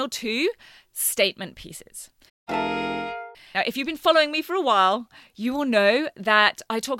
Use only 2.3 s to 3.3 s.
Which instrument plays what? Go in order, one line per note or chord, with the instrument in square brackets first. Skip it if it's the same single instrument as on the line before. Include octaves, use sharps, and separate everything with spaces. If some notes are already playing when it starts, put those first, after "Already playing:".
[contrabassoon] F1 [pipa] E3 E5 A5 [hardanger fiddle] G#4 A#4 [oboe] F5